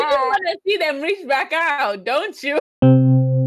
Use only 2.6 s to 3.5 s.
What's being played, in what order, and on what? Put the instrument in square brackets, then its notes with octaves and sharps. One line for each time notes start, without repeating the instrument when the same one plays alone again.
[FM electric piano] C3 C4